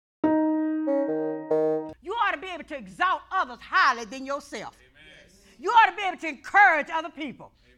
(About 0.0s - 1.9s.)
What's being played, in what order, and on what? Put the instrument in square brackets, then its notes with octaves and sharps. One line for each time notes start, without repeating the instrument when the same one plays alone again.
[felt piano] D#4
[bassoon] C#4
D#3
D#3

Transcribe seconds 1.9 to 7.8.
You ought to be able to exalt others highly than yourself. Amen. You ought to be able to encourage other people.